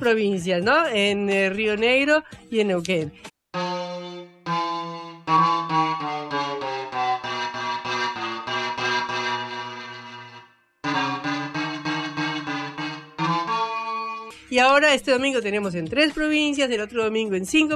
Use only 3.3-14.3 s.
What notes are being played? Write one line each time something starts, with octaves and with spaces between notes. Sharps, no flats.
F3
E3
D#3
E3
D#3
D3
C#3
C3
B2
A#2
A#2
A#2
A2
A#2
A#2
A#2
C#3
C3
C#3
D3
D3
D3
C#3
D3
D#3
E3
A3